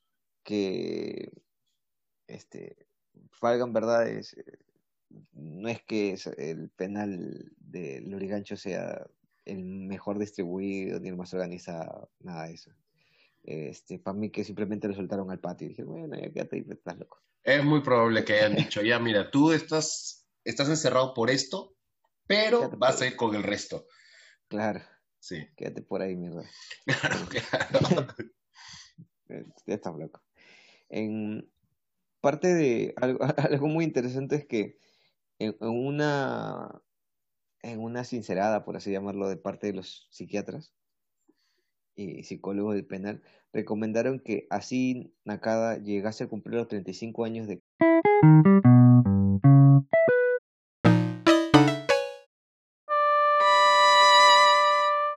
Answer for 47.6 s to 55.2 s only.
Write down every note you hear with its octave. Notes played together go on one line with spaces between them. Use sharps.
E4
G#4
D#3
G3
B2
G2
C#3
E5
B4
A#2 F3 D#4
E4 D5 D#5 D#6
C#3 D4 D#4 A4 F#5 B5
E5
B4 C#5 G#5
D5
B5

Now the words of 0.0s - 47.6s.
que este valgan verdades no es que el penal de Lurigancho sea el mejor distribuido ni el más organizado, nada de eso. Este, para mí que simplemente lo soltaron al patio y dije, bueno, ya quédate ahí, estás loco. Es muy probable que hayan dicho, ya mira, tú estás, estás encerrado por esto, pero vas a ir con el resto. Claro. Sí. Quédate por ahí, mierda. Claro, claro. ya estás loco. En parte de algo, algo muy interesante es que en, una en una sincerada, por así llamarlo, de parte de los psiquiatras y psicólogos del penal, recomendaron que así Nakada llegase a cumplir los 35 años de